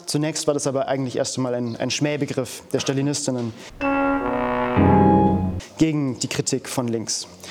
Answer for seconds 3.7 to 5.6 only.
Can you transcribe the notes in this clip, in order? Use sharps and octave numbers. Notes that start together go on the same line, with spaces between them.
C#4 E7
B2
C2 F#2 D#3 G#3 C#4 G#5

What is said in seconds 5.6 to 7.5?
gegen die Kritik von links.